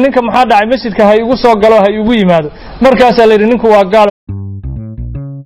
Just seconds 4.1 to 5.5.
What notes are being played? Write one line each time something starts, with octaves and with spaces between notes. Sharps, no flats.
G2
C2
A2
A#1
C#3